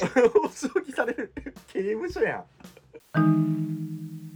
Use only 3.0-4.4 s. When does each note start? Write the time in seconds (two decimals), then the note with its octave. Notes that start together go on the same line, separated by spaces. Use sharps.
3.15 D#3 E3 G#3 D#4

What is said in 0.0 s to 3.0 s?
ーお仕置きされる。刑務所やん。